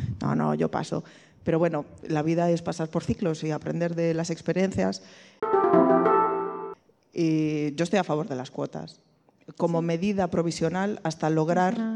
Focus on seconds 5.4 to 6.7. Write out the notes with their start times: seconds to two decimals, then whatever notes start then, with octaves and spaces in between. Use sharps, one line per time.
5.43 A4
5.53 G4
5.64 F4
5.73 F3 C4 E4
5.90 G4
6.05 A4